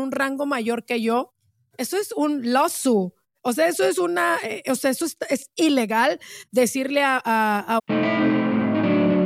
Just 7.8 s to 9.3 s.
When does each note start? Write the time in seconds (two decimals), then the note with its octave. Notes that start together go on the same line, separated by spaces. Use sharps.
7.89 A3 D#4
8.03 E4
8.17 C4 D#4
8.52 A2
8.75 D#4
8.83 F#3 D4
9.10 D4